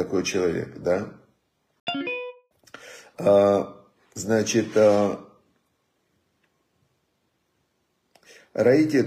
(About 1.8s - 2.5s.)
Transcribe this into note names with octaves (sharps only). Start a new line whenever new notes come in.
F5
C#4
F4
B4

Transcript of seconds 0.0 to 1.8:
такой человек, да.